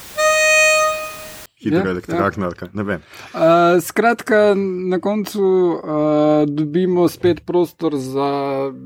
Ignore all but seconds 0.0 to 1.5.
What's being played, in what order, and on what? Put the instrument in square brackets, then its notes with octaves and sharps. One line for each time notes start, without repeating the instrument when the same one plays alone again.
[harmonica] D#5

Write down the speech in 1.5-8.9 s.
hidroelektrarno. Ne vem. Uh, skratka, na koncu uh, dobimo spet prostor za